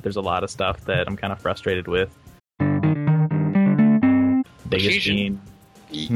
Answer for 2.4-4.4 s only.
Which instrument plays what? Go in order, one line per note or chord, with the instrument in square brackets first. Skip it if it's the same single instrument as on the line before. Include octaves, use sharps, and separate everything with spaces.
[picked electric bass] G2 D3
D#3
D3
D#3
G2 D#3
G3
D3
A3
G2 C4